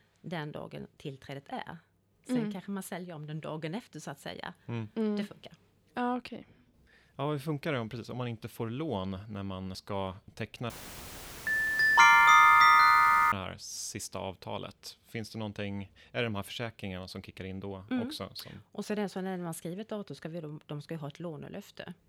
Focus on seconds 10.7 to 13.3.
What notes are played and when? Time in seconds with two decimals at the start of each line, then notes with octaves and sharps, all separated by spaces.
11.47 A6
11.79 A6
11.97 A#5 C6 D6 F6 C7 D7
12.27 D#6 C7
12.60 D#6 B6
12.79 F#6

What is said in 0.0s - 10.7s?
den dagen tillträdet är. Sen kanske man säljer om den dagen efter så att säga. Mm. Det funkar. Ja, okej. Ja, hur funkar det om, precis, om man inte får lån när man ska teckna